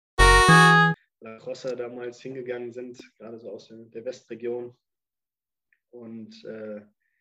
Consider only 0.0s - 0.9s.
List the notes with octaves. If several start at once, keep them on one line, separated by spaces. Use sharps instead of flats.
F#1 F#4 A#4
E3 G#4